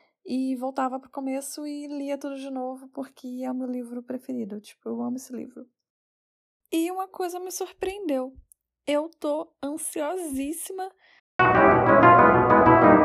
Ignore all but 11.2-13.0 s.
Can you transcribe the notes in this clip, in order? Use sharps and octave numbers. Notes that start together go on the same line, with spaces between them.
B2 F#4
G#3 C#4 E4 G4
B2
G#3 C#4 E4
B2 F4
G#3 B3 E4
B2
G#3 B3 E4
B2 E4
G3 A#3 D#4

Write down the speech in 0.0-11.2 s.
e voltava pro começo e lia tudo de novo porque é o meu livro preferido. Tipo, eu amo esse livro. E uma coisa me surpreendeu. Eu tô ansiosíssima